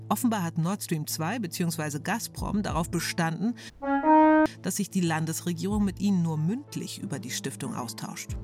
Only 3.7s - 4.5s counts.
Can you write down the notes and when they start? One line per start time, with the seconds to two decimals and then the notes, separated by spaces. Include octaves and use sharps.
3.83 C#4
4.04 D#4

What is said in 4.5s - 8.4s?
dass sich die Landesregierung mit ihnen nur mündlich über die Stiftung austauscht.